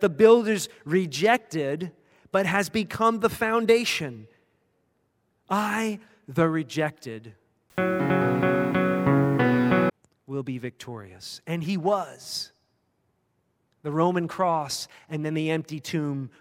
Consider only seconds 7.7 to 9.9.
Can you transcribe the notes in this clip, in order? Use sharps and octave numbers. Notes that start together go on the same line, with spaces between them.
A2 F#3
C#3
F#3
B2
F#3
F#3
A2 C#3
B2 B3
E3 F#3